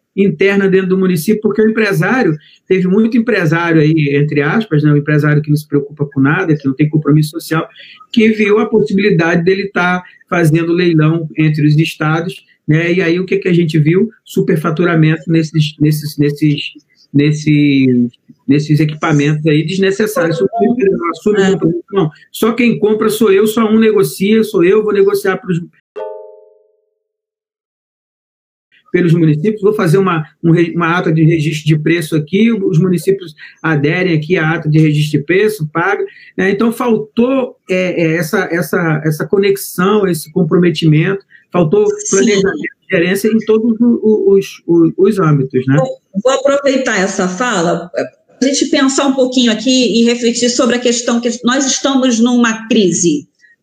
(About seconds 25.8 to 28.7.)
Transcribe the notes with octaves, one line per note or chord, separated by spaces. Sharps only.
G#4 A4 C5 D#5 A5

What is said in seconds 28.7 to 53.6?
pelos municípios, vou fazer uma, um, uma ata de registro de preço aqui, os municípios aderem aqui à ata de registro de preço, paga. Né? Então, faltou é, é, essa, essa, essa conexão, esse comprometimento, faltou planejamento de gerência em todos os, os, os âmbitos. Né? Vou aproveitar essa fala a gente pensar um pouquinho aqui e refletir sobre a questão que nós estamos numa crise